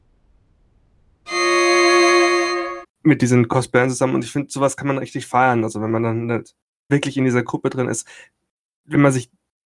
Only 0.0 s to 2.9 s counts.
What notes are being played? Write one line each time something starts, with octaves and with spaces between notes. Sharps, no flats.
F4 C#5 D#5 C7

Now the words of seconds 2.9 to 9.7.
mit diesen Cosplayern zusammen. Und ich finde, sowas kann man richtig feiern. Also wenn man dann wirklich in dieser Gruppe drin ist, wenn man sich